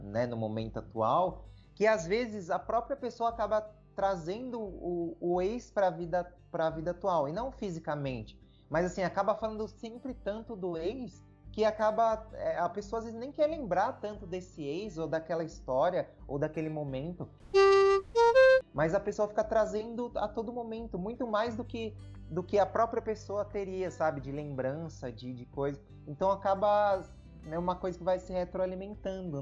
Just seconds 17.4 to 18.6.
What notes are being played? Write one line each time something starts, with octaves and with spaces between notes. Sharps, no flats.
G4
A#4
C5